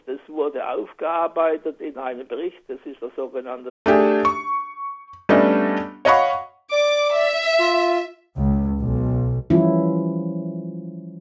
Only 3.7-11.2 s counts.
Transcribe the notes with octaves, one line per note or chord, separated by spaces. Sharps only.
A3 D4 G4 G#4
C#6
G3 A3 B3 C#4 D4 D#5
C#5 D#5 F5 F#5 B5 C#6
D5 D6
E5
F4
C#2
B1
E3 F3 G3 C#4 E4 F4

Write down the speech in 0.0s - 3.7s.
das wurde aufgearbeitet in einem Bericht, das ist der sogenannte